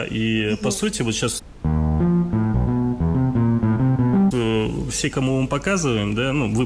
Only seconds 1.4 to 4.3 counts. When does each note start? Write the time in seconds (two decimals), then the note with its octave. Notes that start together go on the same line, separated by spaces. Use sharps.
1.64 D#2
2.00 F3
2.33 A2
2.54 B1
2.67 B2
3.00 E2
3.15 C3
3.35 A#2
3.63 A2
3.80 C3
3.99 B2
4.13 G3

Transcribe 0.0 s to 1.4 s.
и по сути вот сейчас